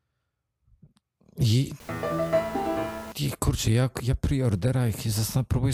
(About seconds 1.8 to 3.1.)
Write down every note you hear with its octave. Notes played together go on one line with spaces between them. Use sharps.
E2
D5
E3
E5
D2 E5
D3 G4
E4
D2 E4